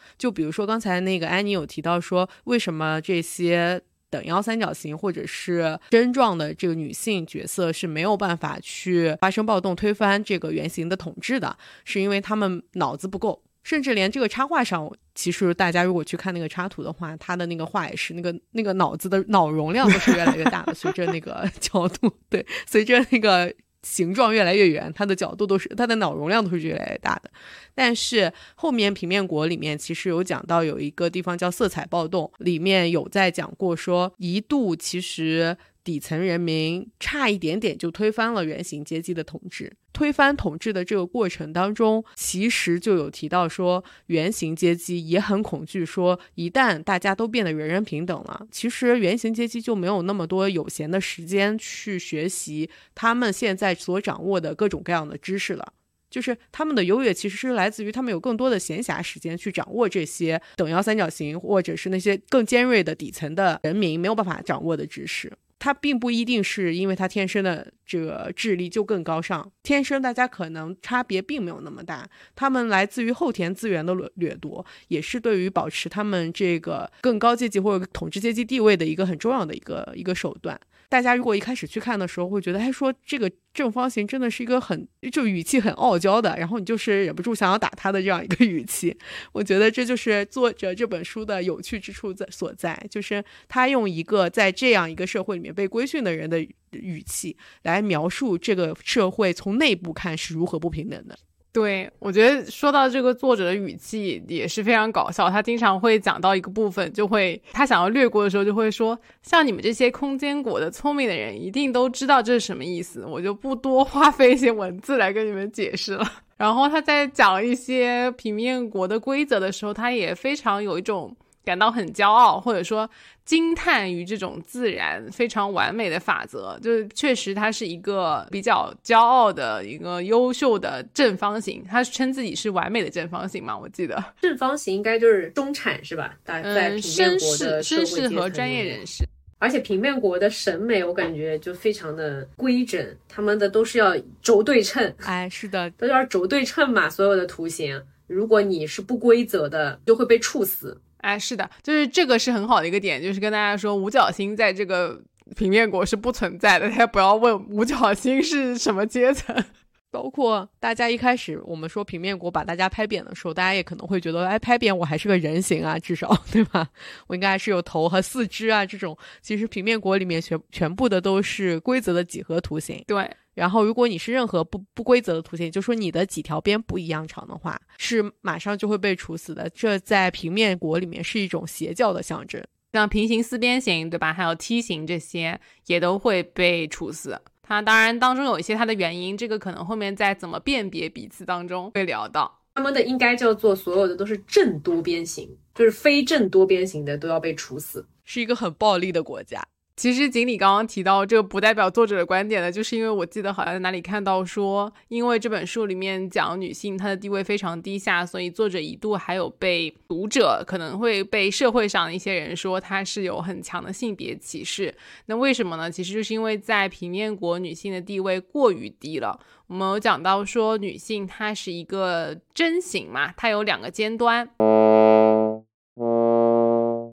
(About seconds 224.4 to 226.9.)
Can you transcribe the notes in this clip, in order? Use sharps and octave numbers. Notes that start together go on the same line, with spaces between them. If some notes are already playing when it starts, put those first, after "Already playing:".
Already playing: A2
A#2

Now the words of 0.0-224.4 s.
就比如说刚才那个安妮有提到说，为什么这些。等腰三角形或者是针状的这个女性角色是没有办法去发生暴动推翻这个原型的统治的，是因为他们脑子不够，甚至连这个插画上，其实大家如果去看那个插图的话，他的那个画也是那个那个脑子的脑容量都是越来越大的，随着那个角度，对，随着那个。形状越来越圆，它的角度都是它的脑容量都是越来越大的。但是后面平面国里面其实有讲到有一个地方叫色彩暴动，里面有在讲过说一度其实。底层人民差一点点就推翻了原型阶级的统治。推翻统治的这个过程当中，其实就有提到说，原型阶级也很恐惧，说一旦大家都变得人人平等了，其实原型阶级就没有那么多有闲的时间去学习他们现在所掌握的各种各样的知识了。就是他们的优越其实是来自于他们有更多的闲暇时间去掌握这些等腰三角形，或者是那些更尖锐的底层的人民没有办法掌握的知识。他并不一定是因为他天生的这个智力就更高尚，天生大家可能差别并没有那么大。他们来自于后天资源的掠掠夺，也是对于保持他们这个更高阶级或者统治阶级地位的一个很重要的一个一个手段。大家如果一开始去看的时候，会觉得，哎，说这个正方形真的是一个很就语气很傲娇的，然后你就是忍不住想要打他的这样一个语气。我觉得这就是作者这本书的有趣之处在所在，就是他用一个在这样一个社会里面被规训的人的语气来描述这个社会从内部看是如何不平等的。对，我觉得说到这个作者的语气也是非常搞笑。他经常会讲到一个部分，就会他想要略过的时候，就会说：“像你们这些空间国的聪明的人，一定都知道这是什么意思。”我就不多花费一些文字来跟你们解释了。然后他在讲一些平面国的规则的时候，他也非常有一种。感到很骄傲，或者说惊叹于这种自然非常完美的法则，就是确实它是一个比较骄傲的一个优秀的正方形。他称自己是完美的正方形嘛？我记得正方形应该就是中产是吧？大在平面国的绅士和专业人士，而且平面国的审美我感觉就非常的规整，他们的都是要轴对称。哎，是的，都要轴对称嘛，所有的图形，如果你是不规则的，就会被处死。哎，是的，就是这个是很好的一个点，就是跟大家说，五角星在这个平面国是不存在的，大家不要问五角星是什么阶层。包括大家一开始我们说平面国把大家拍扁的时候，大家也可能会觉得，哎，拍扁我还是个人形啊，至少 对吧？我应该还是有头和四肢啊，这种其实平面国里面全全部的都是规则的几何图形。对。然后，如果你是任何不不规则的图形，就说你的几条边不一样长的话，是马上就会被处死的。这在平面国里面是一种邪教的象征，像平行四边形，对吧？还有梯形这些也都会被处死。它当然当中有一些它的原因，这个可能后面在怎么辨别彼此当中会聊到。他们的应该叫做所有的都是正多边形，就是非正多边形的都要被处死，是一个很暴力的国家。其实锦鲤刚刚提到这个不代表作者的观点的，就是因为我记得好像在哪里看到说，因为这本书里面讲女性她的地位非常低下，所以作者一度还有被读者可能会被社会上一些人说她是有很强的性别歧视。那为什么呢？其实就是因为在平面国女性的地位过于低了。我们有讲到说女性她是一个针形嘛，它有两个尖端。